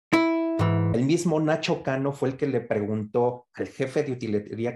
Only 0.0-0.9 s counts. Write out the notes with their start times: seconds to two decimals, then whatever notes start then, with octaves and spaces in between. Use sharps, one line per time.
0.13 E4
0.59 G#2 E3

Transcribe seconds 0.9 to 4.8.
el mismo Nacho Cano fue el que le preguntó al jefe de utilería